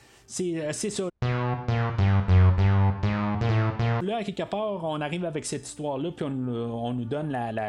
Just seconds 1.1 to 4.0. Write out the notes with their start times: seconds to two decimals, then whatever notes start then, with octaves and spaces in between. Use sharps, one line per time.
1.22 B2
1.68 A#2
1.98 G2
2.28 F#2
2.58 G2
3.03 G#2
3.41 A#2
3.49 A2
3.79 A#2